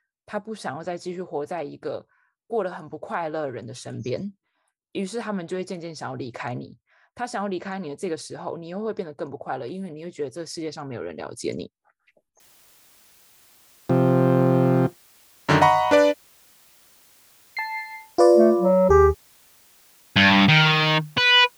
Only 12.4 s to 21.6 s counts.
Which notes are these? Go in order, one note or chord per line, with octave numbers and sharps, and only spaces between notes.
C3 F3
F#2 D3 D#3
D#5 F#5 A#5 B5 C#6
D4 B4 D5
A5 C7
F4 B4 D5
A3
F#3
D#2 G4 G#4
G2
D#3
B4